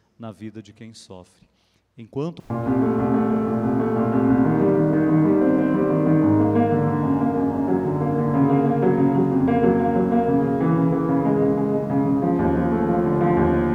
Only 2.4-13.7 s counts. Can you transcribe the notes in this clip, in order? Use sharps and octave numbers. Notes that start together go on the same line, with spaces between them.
A#2
C2
A3
C2
A3
A3
A#2
C2
A3
A#2
C2
C2
D#3
G3
D#3
D#3
D#3
G3
C4
C4
G3
D#3
D#3
G#2
A#3
A#3
D3
D3
F#2
A#3
F#2
F#2
F#3
D3
A#3
D3
C#3
A#3
A#3
F#3
C#3
F#3
F2
A#3
F#3
A#3
F#3
A#3
C#3
C#3
E3
C#3
E3
C#3
G#3
C#3
G#3
G#3
C#3
C#3
F3
D#2
F3
A3
F3
D3
F3
D#2